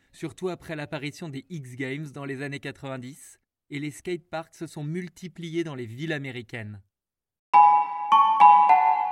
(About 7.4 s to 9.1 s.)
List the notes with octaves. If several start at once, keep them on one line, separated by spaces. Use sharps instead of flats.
G#5 B5
A5 C#6
G#5 B5
F#5 A5